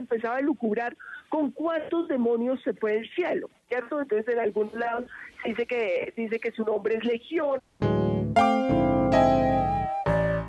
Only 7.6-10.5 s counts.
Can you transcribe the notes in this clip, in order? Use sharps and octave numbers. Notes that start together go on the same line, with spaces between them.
D2 A2 E3 F#3 G#3
A3 C4 F5 G5 D6
A#1 G#2 D3 E4
E4 D#5 G5 G#5
A1 D5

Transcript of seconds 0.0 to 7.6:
empezaba a lucubrar con cuántos demonios se puede el cielo, ¿cierto? Entonces en algún lado dice que dice que su nombre es legión,